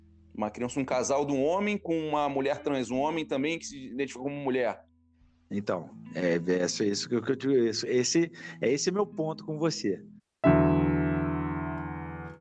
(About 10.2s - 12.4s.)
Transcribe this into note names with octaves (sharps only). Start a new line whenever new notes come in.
E2 D3 F#3 E5